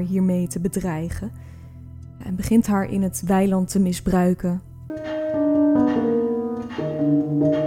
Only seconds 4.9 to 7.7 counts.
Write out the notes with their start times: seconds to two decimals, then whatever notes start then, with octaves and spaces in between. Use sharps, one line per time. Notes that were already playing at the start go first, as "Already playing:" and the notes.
Already playing: D#4
5.34 D4
5.55 D4
5.75 B3
5.96 A#3
6.78 D#3
6.99 D3
7.20 D3
7.41 D#3